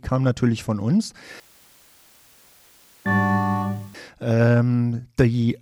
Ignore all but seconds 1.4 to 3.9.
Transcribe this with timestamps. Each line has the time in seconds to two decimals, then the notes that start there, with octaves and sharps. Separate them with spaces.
3.06 G#2 G3 D4 F#4 D5 A6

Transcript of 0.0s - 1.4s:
kam natürlich von uns.